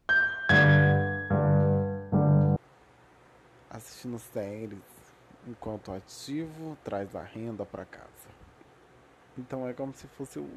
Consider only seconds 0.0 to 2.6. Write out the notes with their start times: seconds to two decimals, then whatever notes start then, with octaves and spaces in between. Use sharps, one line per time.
0.09 G6
0.49 G2 D3 G3 G#6
1.30 G2 D3 G3
2.12 G2 D3 G3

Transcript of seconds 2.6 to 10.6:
assistindo séries, enquanto o ativo traz a renda para casa. Então é como se fosse